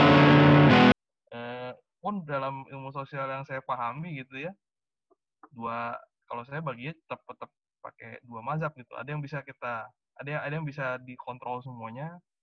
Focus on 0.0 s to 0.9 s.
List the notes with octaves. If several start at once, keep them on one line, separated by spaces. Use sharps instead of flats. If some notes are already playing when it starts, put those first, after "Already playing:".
Already playing: F#2 D3 F#3 A#3 C#4
B2 G#3 B3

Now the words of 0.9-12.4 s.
Eh, pun dalam ilmu sosial yang saya pahami gitu ya dua kalau saya baginya tetap tetap pakai dua mazhab gitu. Ada yang bisa kita ada yang ada yang bisa dikontrol semuanya